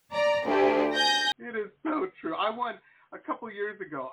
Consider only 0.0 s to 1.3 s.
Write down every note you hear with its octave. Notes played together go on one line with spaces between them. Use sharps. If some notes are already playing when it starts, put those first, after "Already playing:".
D5 A#5
D2 G4
G#5 G6 A#6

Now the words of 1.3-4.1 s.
It is so true. I won a couple years ago.